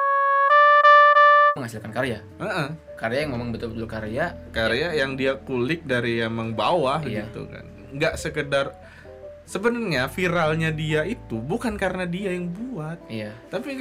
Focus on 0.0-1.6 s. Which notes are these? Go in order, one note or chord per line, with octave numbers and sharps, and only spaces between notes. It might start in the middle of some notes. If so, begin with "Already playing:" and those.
Already playing: C#5
D5
D5
D5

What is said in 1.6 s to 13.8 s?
menghasilkan karya. Heeh. karya yang memang betul-betul karya. Karya yang dia kulik dari emang bawah Iya. gitu kan. Nggak sekedar sebenarnya viralnya dia itu bukan karena dia yang buat. Iya. Tapi